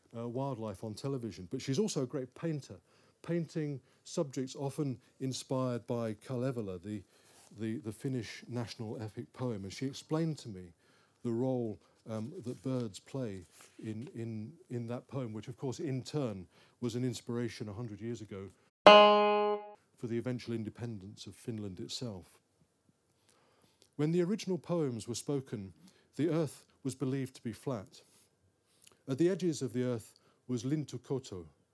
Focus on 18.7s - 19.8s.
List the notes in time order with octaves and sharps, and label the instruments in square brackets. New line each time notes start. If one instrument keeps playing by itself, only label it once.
[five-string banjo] G#3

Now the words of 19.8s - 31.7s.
for the eventual independence of Finland itself. When the original poems were spoken, the earth was believed to be flat. At the edges of the earth was Lintukoto,